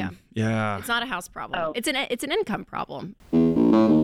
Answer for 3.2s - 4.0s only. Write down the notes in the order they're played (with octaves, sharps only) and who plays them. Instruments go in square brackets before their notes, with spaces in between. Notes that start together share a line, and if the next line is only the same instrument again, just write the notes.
[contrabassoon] E2
A#1
A2
D#2